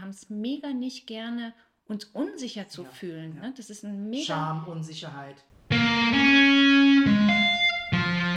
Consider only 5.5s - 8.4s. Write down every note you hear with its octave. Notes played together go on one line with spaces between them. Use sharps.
A#3
C#4
G#3
F5
F3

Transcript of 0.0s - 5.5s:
haben es mega nicht gerne, uns unsicher zu ja, fühlen. Ja. Ne? Das ist ein mega... Scham, Unsicherheit.